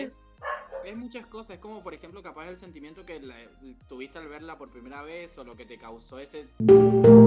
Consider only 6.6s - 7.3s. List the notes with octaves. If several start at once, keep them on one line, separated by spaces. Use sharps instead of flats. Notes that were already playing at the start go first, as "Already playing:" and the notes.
Already playing: A#2 A3
G4
A#2 A3 A#4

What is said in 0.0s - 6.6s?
es- es muchas cosas, es como por ejemplo capaz el sentimiento que la- tuviste al verla por primera vez o lo que te causó ese